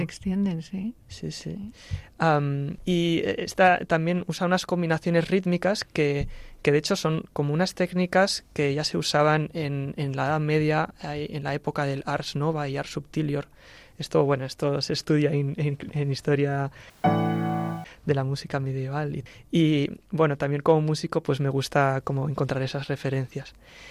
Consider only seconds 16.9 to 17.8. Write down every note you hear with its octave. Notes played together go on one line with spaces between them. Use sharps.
A2 E3 D4 F#5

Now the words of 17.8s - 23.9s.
de la música medieval. Y, y, bueno, también como músico, pues me gusta como encontrar esas referencias.